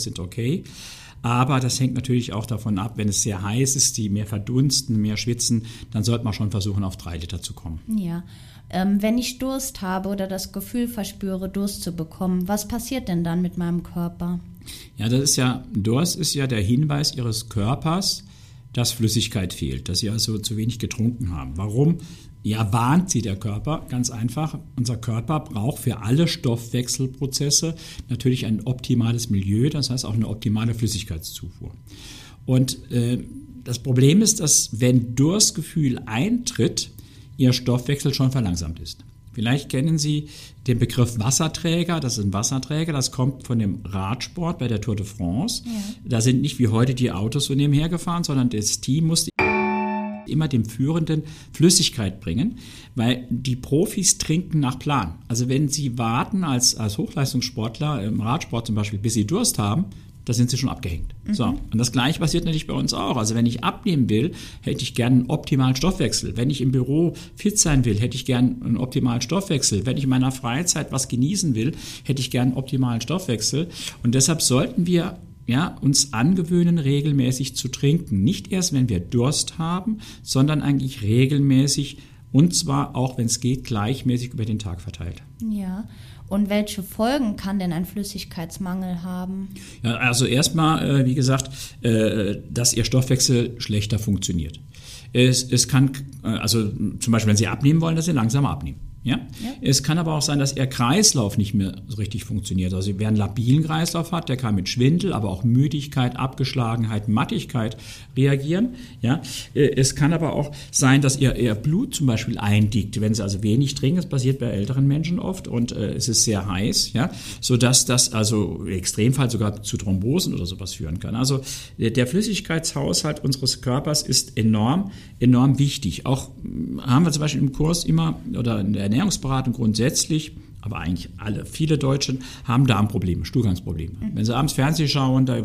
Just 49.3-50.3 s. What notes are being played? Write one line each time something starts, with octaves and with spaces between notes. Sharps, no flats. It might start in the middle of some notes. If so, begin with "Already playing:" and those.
G#3 F#4 A5 D7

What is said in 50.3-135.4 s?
immer dem Führenden Flüssigkeit bringen, weil die Profis trinken nach Plan. Also wenn Sie warten als, als Hochleistungssportler im Radsport zum Beispiel, bis Sie Durst haben, da sind sie schon abgehängt. Mhm. So. Und das Gleiche passiert natürlich bei uns auch. Also wenn ich abnehmen will, hätte ich gerne einen optimalen Stoffwechsel. Wenn ich im Büro fit sein will, hätte ich gerne einen optimalen Stoffwechsel. Wenn ich in meiner Freizeit was genießen will, hätte ich einen optimalen Stoffwechsel. Und deshalb sollten wir ja, uns angewöhnen, regelmäßig zu trinken. Nicht erst, wenn wir Durst haben, sondern eigentlich regelmäßig und zwar auch, wenn es geht, gleichmäßig über den Tag verteilt. Ja. Und welche Folgen kann denn ein Flüssigkeitsmangel haben? Ja, also erstmal, äh, wie gesagt, äh, dass Ihr Stoffwechsel schlechter funktioniert. Es, es kann, äh, also zum Beispiel, wenn Sie abnehmen wollen, dass Sie langsamer abnehmen. Ja? ja? Es kann aber auch sein, dass Ihr Kreislauf nicht mehr so richtig funktioniert. Also wer einen labilen Kreislauf hat, der kann mit Schwindel, aber auch Müdigkeit, Abgeschlagenheit, Mattigkeit reagieren. Ja? Äh, es kann aber auch sein, dass Ihr, Ihr Blut zum Beispiel eindickt, wenn Sie also wenig trinken. Das passiert bei älteren Menschen oft und äh, es ist sehr heiß, ja? sodass das also im Extremfall sogar zu Thrombosen oder sowas führen kann. Also äh, der Flüssigkeitshaushalt unseres Körpers ist enorm, enorm wichtig. Auch hm, haben wir zum Beispiel im Kurs immer oder in der Ernährungsberatung grundsätzlich, aber eigentlich alle, viele Deutschen haben Darmprobleme, Stuhlgangsprobleme. Mhm. Wenn sie abends Fernsehen schauen, da